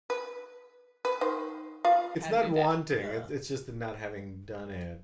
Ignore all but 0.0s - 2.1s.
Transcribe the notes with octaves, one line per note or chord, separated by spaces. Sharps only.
B4
B4
D#3 C5
F4 F5